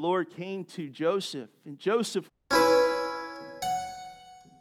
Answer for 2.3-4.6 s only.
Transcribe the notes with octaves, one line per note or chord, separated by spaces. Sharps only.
C#4 E4 B4
F#5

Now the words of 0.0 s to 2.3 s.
Lord came to Joseph, and Joseph